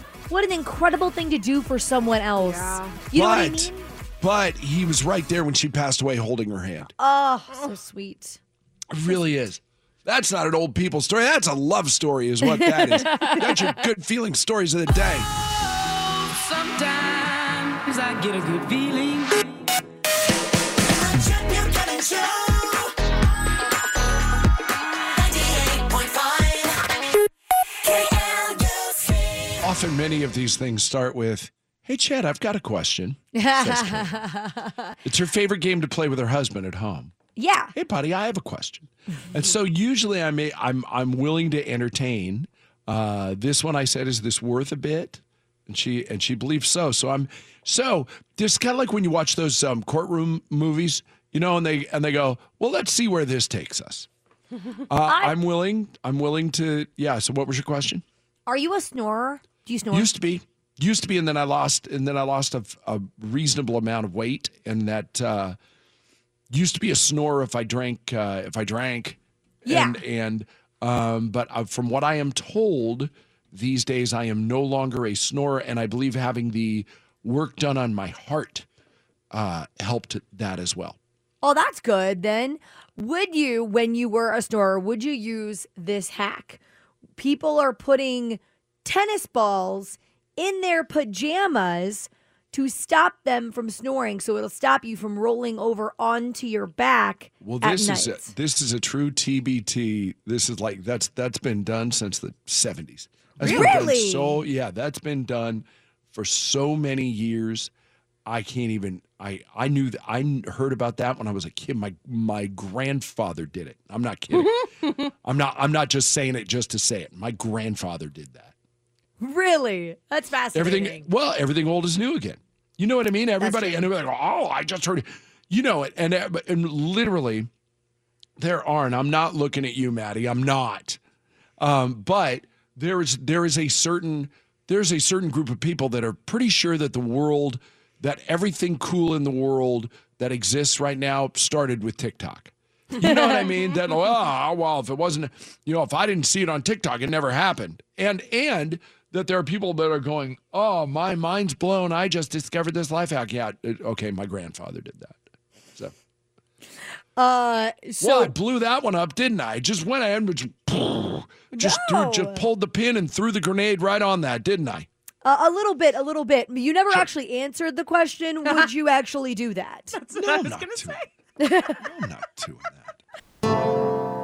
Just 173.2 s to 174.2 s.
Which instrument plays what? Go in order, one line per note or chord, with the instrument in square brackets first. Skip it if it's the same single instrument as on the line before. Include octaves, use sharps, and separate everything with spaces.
[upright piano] G1 F2 C3 [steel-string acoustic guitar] A3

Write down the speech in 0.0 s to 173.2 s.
what an incredible thing to do for someone else. You know what I but, mean? but he was right there when she passed away holding her hand. Oh, so sweet. It really is. That's not an old people story. That's a love story, is what that is. That's your good feeling stories of the day. Sometimes I get a good feeling. Often, many of these things start with, Hey, Chad, I've got a question. It's her favorite game to play with her husband at home. Yeah. Hey, buddy, I have a question. And so usually I'm I'm I'm willing to entertain. Uh, this one I said, is this worth a bit? And she and she believes so. So I'm so this kind of like when you watch those um, courtroom movies, you know, and they and they go, well, let's see where this takes us. Uh, I'm willing. I'm willing to. Yeah. So what was your question? Are you a snorer? Do you snore? Used to be. Used to be, and then I lost, and then I lost a, a reasonable amount of weight, and that uh, used to be a snorer if I drank. Uh, if I drank, Yeah. and and um, but uh, from what I am told, these days I am no longer a snorer, and I believe having the work done on my heart uh, helped that as well. Oh, that's good then. Would you, when you were a snorer, would you use this hack? People are putting tennis balls in their pajamas to stop them from snoring. So it'll stop you from rolling over onto your back. Well, this is a, this is a true TBT. This is like that's that's been done since the seventies. That's been done Really? so yeah, that's been done for so many years. I can't even. I I knew that I heard about that when I was a kid. My my grandfather did it. I'm not kidding. I'm not. I'm not just saying it just to say it. My grandfather did that. Really? That's fascinating. Everything. Well, everything old is new again. You know what I mean? Everybody and everybody go, oh, I just heard it. You know it, and and literally, there are, and I'm not looking at you, Maddie. I'm not. Um, but there is there is a certain there's a certain group of people that are pretty sure that the world that everything cool in the world that exists right now started with TikTok. You know what I mean? That oh well, if it wasn't, you know, if I didn't see it on TikTok, it never happened. And and that there are people that are going, oh, my mind's blown. I just discovered this life hack. Yeah, it- okay, my grandfather did that. So Uh, so well, I blew that one up, didn't I? Just went ahead and just, just threw, just pulled the pin and threw the grenade right on that, didn't I? uh, a little bit, a little bit. You never actually answered the question. Would you actually do that? That's No, I'm not doing. No, I'm not doing that.